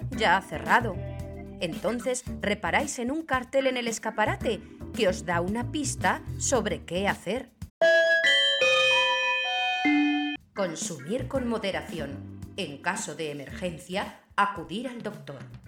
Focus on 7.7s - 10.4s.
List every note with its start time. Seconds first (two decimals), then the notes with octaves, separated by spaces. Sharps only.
7.82 E5 G#6
8.24 C#5 A6 B6 G7
8.61 C5 D#6 D#7
8.93 B5
9.45 F#5
9.85 D4 C7